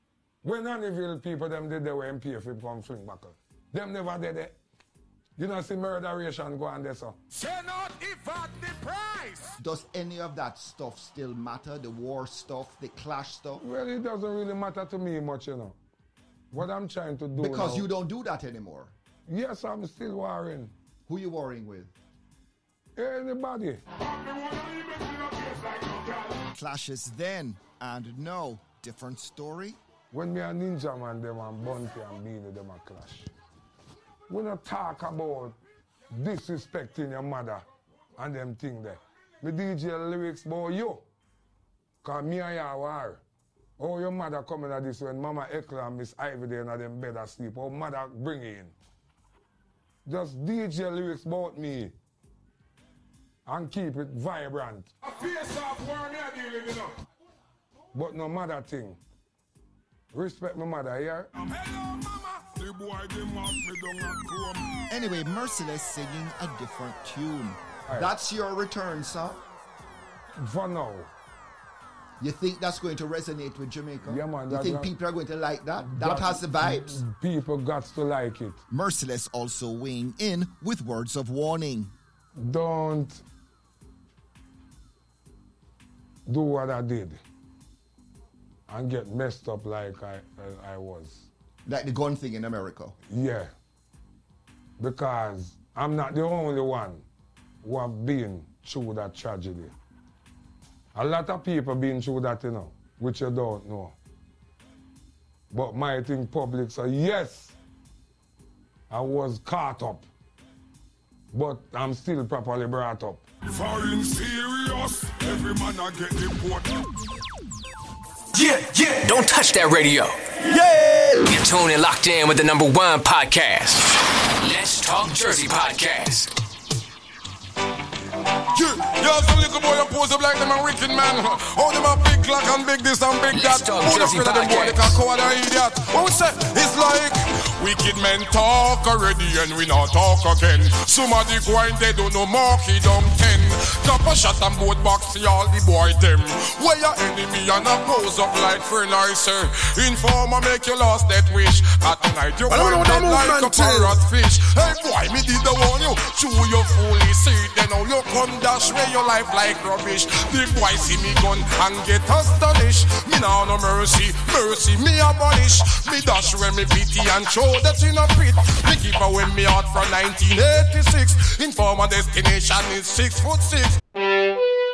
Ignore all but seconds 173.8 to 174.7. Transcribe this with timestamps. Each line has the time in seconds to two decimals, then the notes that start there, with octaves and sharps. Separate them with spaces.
173.96 G3
174.36 B4